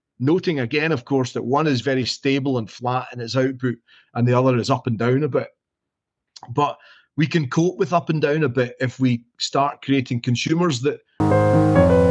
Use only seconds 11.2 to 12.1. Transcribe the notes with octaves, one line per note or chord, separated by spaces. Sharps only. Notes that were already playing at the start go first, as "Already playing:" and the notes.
Already playing: G#2 D#3 G#4
G#2 C5
D#3
F2 C#5
B4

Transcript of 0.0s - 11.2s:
Noting again, of course, that one is very stable and flat in its output, and the other is up and down a bit. But we can cope with up and down a bit if we start creating consumers that